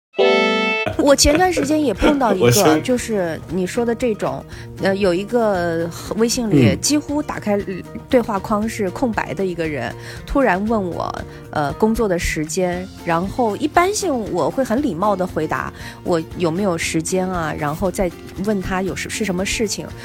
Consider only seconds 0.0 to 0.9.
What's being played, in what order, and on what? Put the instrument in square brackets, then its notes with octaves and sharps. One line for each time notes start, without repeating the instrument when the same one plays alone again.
[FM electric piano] G3 A3 B3 [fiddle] A4 E5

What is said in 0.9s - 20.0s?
不，我前段时间也碰到一个， 就是你说的这种，呃，有一个微信里嗯。几乎打开对话框是空白的一个人，突然问我，呃，工作的时间，然后一般性我会很礼貌的回答我有没有时间啊，然后再问他有什是什么事情，